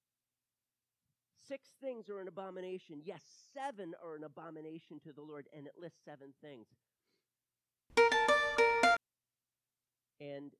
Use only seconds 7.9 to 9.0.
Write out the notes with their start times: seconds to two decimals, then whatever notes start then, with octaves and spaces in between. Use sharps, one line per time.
7.97 A#4
8.12 A5
8.28 D5
8.58 A#4
8.83 F5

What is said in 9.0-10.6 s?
And